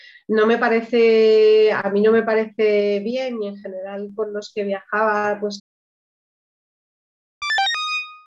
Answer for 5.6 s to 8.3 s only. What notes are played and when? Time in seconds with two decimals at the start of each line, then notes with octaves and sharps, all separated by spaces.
7.42 D6
7.50 A6
7.58 G5
7.66 A#6
7.74 D#6